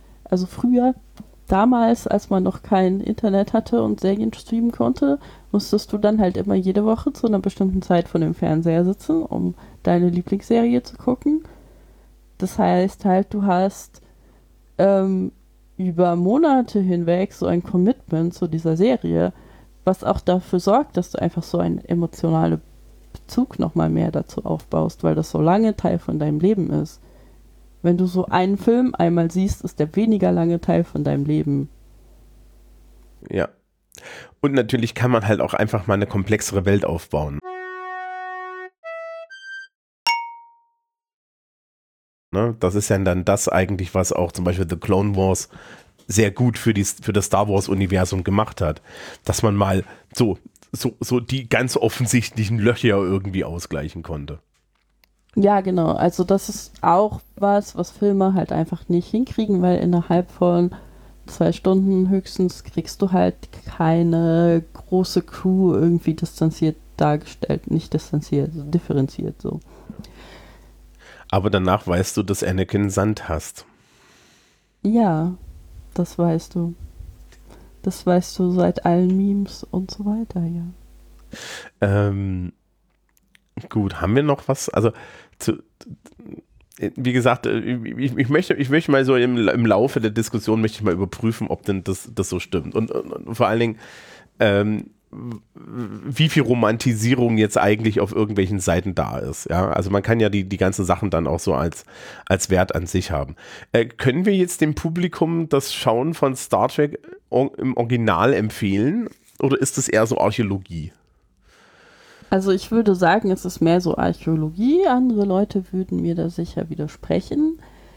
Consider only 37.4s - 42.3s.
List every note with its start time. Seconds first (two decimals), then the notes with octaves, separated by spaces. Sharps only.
37.44 F#4
38.85 E5
39.31 G6
40.07 A#5 C#7